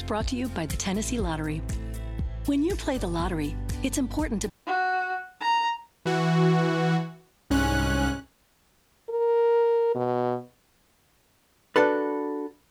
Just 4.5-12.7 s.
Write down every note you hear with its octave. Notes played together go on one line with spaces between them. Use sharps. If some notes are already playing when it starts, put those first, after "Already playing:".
F#4
A#5
E3 F#4
C2 G#2 C#4 F#6
A#4
B2
D4 F#4 A4 B4